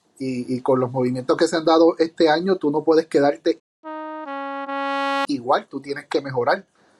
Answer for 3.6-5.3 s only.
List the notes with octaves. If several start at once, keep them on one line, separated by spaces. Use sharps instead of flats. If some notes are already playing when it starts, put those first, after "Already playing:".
D#4
C#4
C#4